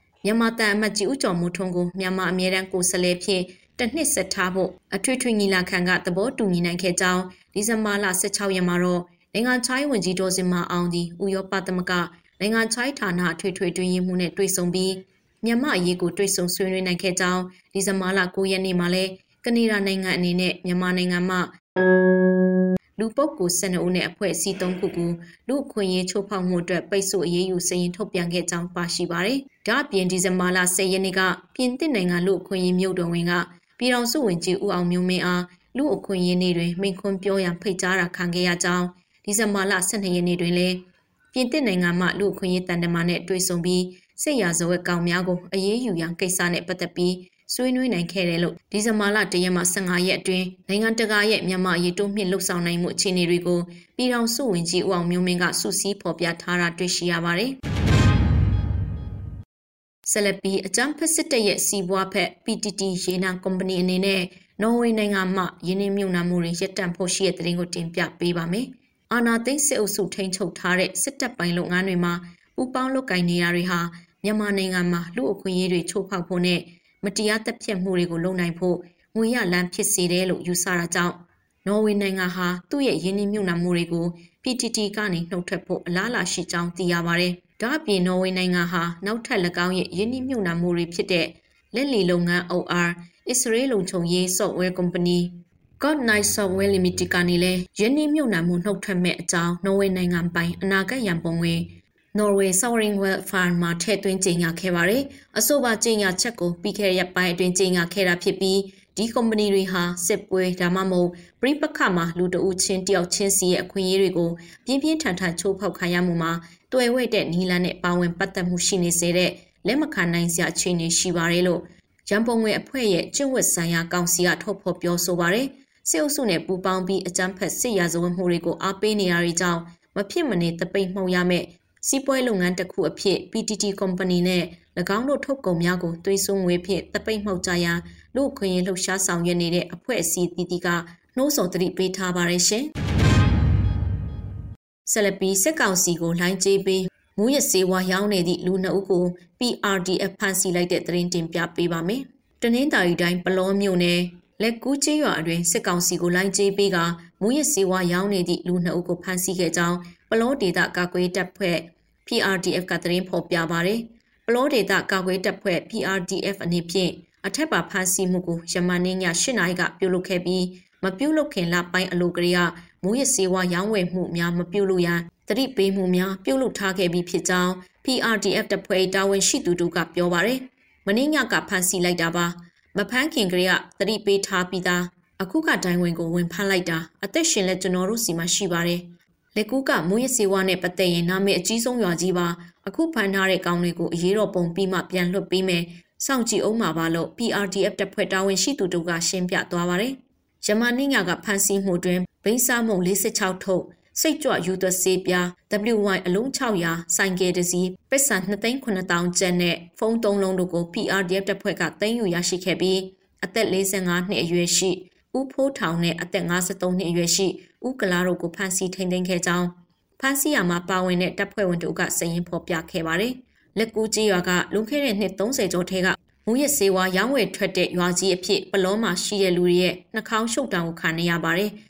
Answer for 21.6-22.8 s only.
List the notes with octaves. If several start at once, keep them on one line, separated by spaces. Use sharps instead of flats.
F#3 G#6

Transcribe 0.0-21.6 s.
မြန်မာတန်အမတ်ကြီးဦးကျော်မိုးထွန်းကိုမြန်မာအမြဲတမ်းကိုယ်စားလှယ်ဖြစ်တစ်နှစ်ဆက်ထားဖို့အထွေထွေညီလာခံကသဘောတူညီနိုင်ခဲ့ကြောင်း ဒီဇင်ဘာလ16ရက်မှာတော့ နိုင်ငံချိုင်းဝန်ကြီးဒေါ်စင်မာအောင်ဒီဥရောပသမဂနိုင်ငံချိုင်းဌာနအထွေထွေတွင်ရင်မှုနဲ့တွေ့ဆုံပြီးမြန်မာအရေးကိုတွေ့ဆုံဆွေးနွေးနိုင်ခဲ့ကြောင်း ဒီဇင်ဘာလ9ရက်နေ့မှာလဲ ကနေဒါနိုင်ငံအနေနဲ့မြန်မာနိုင်ငံမှ